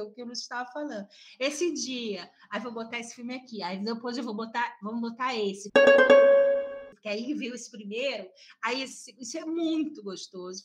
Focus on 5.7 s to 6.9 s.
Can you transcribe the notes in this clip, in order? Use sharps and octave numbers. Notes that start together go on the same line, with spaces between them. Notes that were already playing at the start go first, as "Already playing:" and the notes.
C#5
C#5
C5
C#5